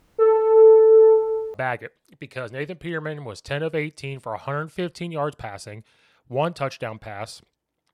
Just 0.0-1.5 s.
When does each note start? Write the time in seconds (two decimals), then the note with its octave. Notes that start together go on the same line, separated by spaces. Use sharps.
0.18 A4